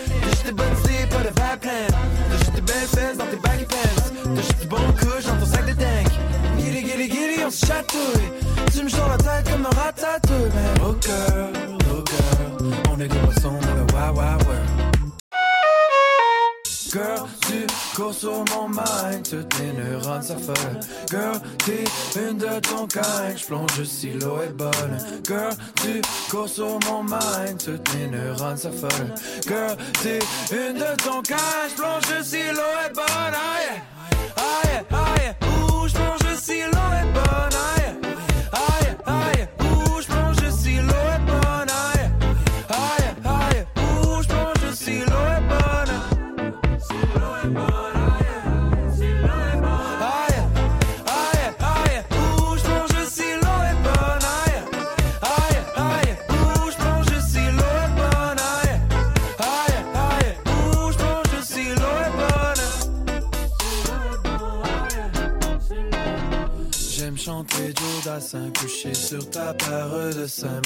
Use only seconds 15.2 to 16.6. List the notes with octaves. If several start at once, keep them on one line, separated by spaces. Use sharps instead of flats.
F#5
D#5
C#5
A#4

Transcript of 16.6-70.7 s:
Girl, tu cours sur mon mind, toutes les neurones s'affolent. Girl, t'es une de ton kind, j'plonge si l'eau est bonne. Girl, tu cours sur mon mind, toutes les neurones s'affolent. Girl, t'es une de ton kind, j'plonge si l'eau est bonne. Yeah, ah yeah, ouh, j'plonge si l'eau est bonne. Ah sur ta paire de seins.